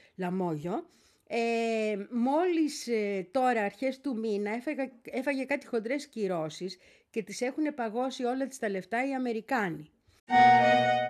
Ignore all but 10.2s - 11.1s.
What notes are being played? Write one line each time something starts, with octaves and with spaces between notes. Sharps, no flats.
B2 A#3 F#5 A#5
D#5 F#5